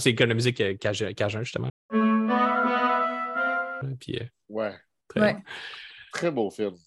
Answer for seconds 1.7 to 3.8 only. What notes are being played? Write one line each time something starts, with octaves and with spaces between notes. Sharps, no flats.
A3 C#5
B3 D5
D#5
E5
F5
B3 E5
D#5
E5
E5
C4 F5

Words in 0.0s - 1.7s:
C'est comme la musique euh, Cajun, Cajun, justement.